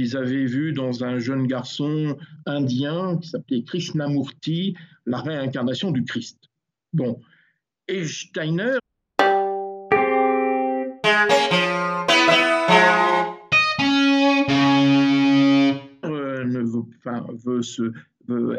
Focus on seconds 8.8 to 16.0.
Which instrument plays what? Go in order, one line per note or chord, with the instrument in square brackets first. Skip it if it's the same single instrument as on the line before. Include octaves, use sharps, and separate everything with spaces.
[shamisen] G3
[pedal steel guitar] C4 G4 [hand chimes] G#4
[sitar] G#3
A#3 C#4
F3
B3 E4 B4
B3 E4 E5
F3 G#3
[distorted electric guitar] D#5
C#4
C#3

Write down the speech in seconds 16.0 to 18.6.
euh, ne veut, enfin, veut, se, veut